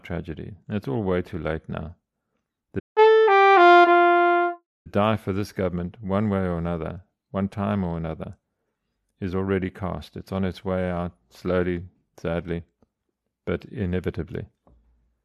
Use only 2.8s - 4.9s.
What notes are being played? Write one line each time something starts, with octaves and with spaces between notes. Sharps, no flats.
A4
G4
F4
F4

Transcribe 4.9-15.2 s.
die for this government, one way or another, one time or another, is already cast. It's on its way out, slowly, sadly, but inevitably.